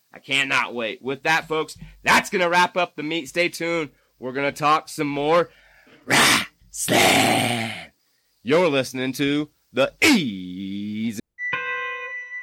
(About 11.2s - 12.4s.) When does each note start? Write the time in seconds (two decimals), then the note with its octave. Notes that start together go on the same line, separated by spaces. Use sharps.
11.38 B6
11.53 B4 C5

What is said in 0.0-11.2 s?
I cannot wait. With that, folks, that's gonna wrap up the meet. Stay tuned. We're gonna talk some more wrestling. You're listening to the E's